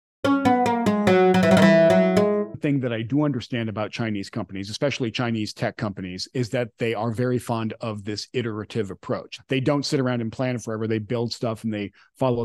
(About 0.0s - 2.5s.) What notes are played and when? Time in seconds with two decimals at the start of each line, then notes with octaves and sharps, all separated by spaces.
0.25 C#4
0.45 B3
0.66 A#3
0.86 G#3
1.07 F#3
1.34 F#3
1.43 E3
1.51 F#3
1.57 D#3
1.62 E3
1.90 F#3
2.17 G#3